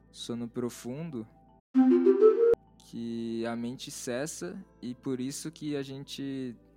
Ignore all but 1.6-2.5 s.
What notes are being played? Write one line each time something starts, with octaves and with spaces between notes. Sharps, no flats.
C4
F4
G4
A4
A#4